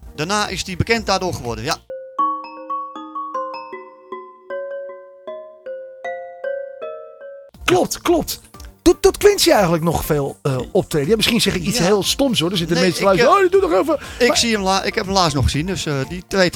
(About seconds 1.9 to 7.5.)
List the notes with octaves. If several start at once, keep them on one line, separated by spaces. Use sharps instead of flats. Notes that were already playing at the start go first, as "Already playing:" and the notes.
Already playing: C5
D#4 C#6
A#5
C5
C#6
D#4 D#6
C#6
C5 C6
A#5
F#4
F#4
F#4 C#5
C#5
F#4
F#4 D#5
C5
C5 F5
C5 C#5
A#4 D#5
C#5